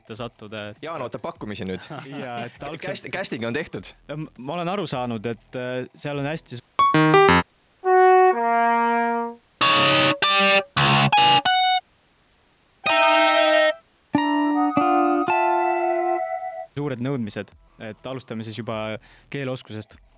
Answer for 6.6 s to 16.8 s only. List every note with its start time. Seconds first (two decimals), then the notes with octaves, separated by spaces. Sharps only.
6.79 C#6
6.94 D#3
7.14 G4
7.28 F2
7.86 F#4
8.33 A#3
9.61 D#4 C#5
10.23 G4 D5
10.77 C#2
11.13 D4 G#5
11.46 F#5
12.87 D#5 E5 G5 A#5
14.15 D4 E4 A#5
14.54 F#5 D#6
14.77 D4 F4
15.28 F4 E5 F#5 A5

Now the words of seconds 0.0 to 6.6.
ette sattuda et.... Jaan ootab pakkumisi nüüd. ja, et algselt. Casting on tehtud. ma olen aru saanud, et äh, seal on hästi